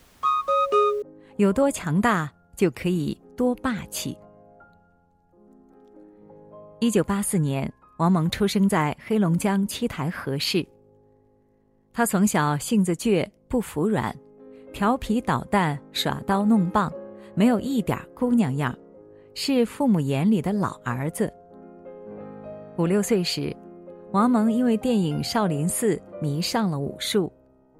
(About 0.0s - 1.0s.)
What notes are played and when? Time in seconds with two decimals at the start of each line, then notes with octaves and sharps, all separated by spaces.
0.23 C#6 D#6
0.48 C#5 D#6
0.72 G#4 D#6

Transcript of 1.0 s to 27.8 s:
有多强大，就可以多霸气。一九八四年，王蒙出生在黑龙江七台河市。他从小性子倔，不服软，调皮捣蛋，耍刀弄棒，没有一点姑娘样，是父母眼里的老儿子。五六岁时，王蒙因为电影《少林寺》迷上了武术。